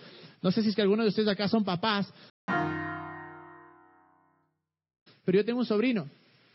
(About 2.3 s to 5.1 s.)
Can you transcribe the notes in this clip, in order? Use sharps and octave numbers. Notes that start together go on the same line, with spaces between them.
F#2 D#3 F4